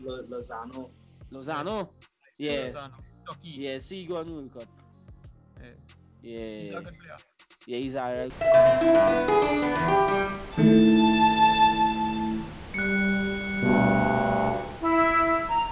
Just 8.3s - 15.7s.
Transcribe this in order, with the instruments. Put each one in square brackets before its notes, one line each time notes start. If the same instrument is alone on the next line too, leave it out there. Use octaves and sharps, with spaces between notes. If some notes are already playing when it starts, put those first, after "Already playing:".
[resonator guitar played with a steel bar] E5
B2
C4
E4
G2
B3
G#4
D4
B3
E2
G4
G3
[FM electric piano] D#3 A3 E4 [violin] A5
[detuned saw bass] G3 [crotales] F#6 C#7
[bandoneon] D2 G2 [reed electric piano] B2
[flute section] E4
A#5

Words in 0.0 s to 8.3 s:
Lo- Lozano. Lozano. Yeah. Lozano. Turkey. Yeah, so he got World Cup. Yeah. Yeah. He's a good player. Yeah, he's a very